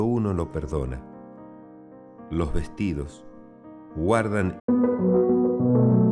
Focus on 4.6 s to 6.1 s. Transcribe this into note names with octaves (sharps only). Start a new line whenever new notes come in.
B3
B4
F#3
F#4
B3
B4
B2
A3
F#3